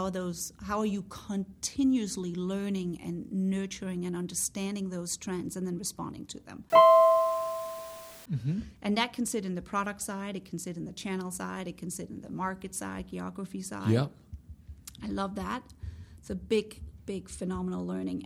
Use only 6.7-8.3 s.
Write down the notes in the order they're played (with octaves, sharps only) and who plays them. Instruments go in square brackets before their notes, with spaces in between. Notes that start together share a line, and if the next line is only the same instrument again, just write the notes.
[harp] E5 C6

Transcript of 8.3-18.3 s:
Mm-hmm. and that can sit in the product side it can sit in the channel side it can sit in the market side geography side. Yep. i love that. It's a big big phenomenal learning.